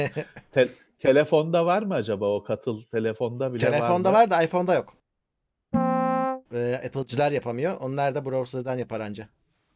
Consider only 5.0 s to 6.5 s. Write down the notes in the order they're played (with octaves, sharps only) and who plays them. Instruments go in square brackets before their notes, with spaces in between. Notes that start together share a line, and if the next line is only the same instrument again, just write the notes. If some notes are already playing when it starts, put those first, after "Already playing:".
[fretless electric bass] F3 A#3 [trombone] C4